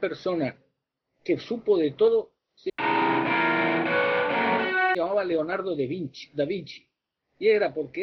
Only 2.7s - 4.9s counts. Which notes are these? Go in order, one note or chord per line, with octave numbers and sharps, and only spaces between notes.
C3 D4 E4 G#4 A5 A#5
E2 E4 F4 A#4
D4 B4 C#5
F#3 A3 A#3 C#4
F#4